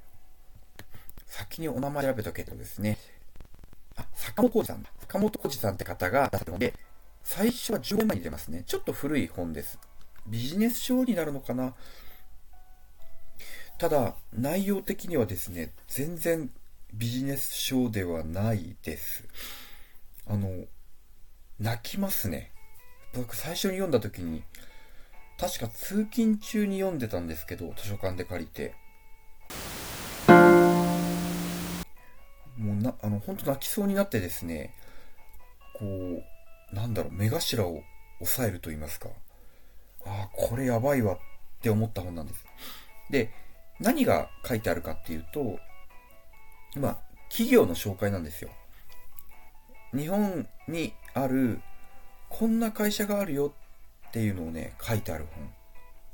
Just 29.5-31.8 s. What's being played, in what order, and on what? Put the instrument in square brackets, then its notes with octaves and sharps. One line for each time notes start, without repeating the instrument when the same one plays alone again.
[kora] F3 D4 F4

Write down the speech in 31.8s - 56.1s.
もうな、あの、本当泣きそうになってですね、こう、なんだろう、目頭を押さえると言いますか。ああ、これやばいわって思った本なんです。で、何が書いてあるかっていうと、まあ、企業の紹介なんですよ。日本にある、こんな会社があるよっていうのをね、書いてある本。